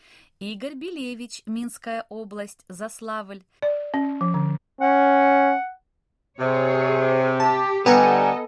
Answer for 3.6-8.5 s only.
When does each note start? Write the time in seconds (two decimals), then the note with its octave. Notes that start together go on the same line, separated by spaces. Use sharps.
3.62 D5
3.94 C#4
4.21 F3
4.34 D3
4.81 C#4 F#5
6.40 C3 G#4 C#5
7.40 G4 A5
7.86 D3 G3 B3 A4 D#5 F#5 G#5 A#5